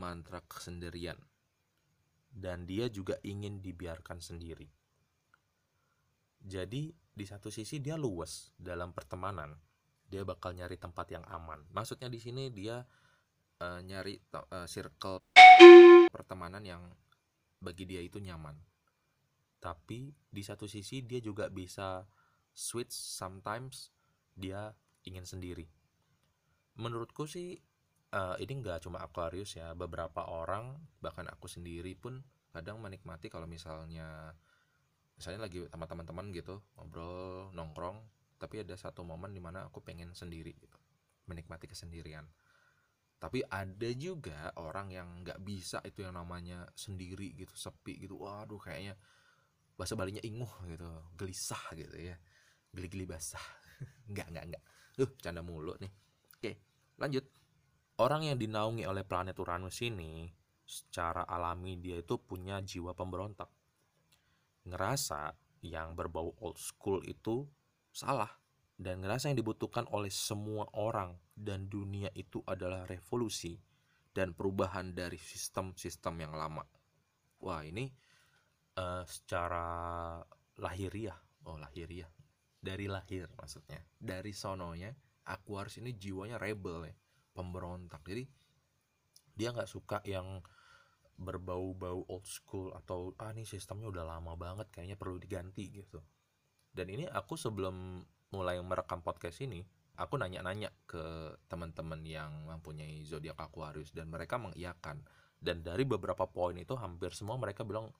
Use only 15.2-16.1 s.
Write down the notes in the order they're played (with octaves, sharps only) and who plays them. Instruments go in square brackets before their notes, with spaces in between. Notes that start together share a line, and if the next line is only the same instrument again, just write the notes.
[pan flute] F#5
F4